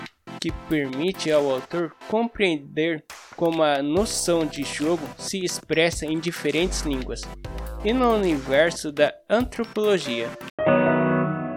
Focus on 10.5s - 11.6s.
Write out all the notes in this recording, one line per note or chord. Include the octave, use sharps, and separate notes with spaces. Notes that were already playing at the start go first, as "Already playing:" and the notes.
D#5
D#3 F#3 B3 C#5
E5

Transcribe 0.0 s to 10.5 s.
que permite ao autor compreender como a noção de jogo se expressa em diferentes línguas, e no universo da antropologia,